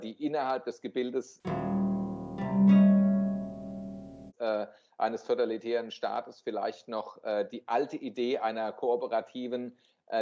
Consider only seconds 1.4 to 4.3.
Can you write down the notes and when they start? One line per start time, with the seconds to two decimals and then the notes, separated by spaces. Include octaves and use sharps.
1.45 D#1 F#3
2.38 C3 G3
2.67 A3 C#4 D#5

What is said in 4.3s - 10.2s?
äh, eines totalitären Staates vielleicht noch äh, die alte Idee einer kooperativen äh,